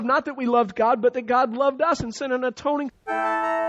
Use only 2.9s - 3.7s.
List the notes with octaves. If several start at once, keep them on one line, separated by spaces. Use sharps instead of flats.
A3 E4 A4 G5
A5
A#5